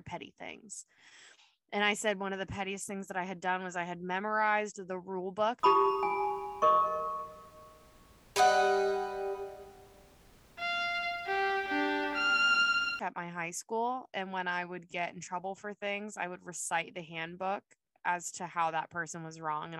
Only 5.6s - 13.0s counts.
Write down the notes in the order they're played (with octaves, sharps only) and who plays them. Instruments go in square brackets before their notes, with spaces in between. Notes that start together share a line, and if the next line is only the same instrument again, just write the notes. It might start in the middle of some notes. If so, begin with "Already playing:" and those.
[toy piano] G4 A5 B5 D#6
G#5
A#4 D#5 C#6
[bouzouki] G3 B4 D#5 F#5
[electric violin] F5
G4
D4 G4
F6